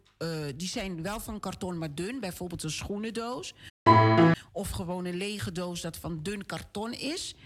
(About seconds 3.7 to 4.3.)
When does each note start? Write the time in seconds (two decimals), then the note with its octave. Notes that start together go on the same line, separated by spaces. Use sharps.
3.86 A2 B5
4.17 E3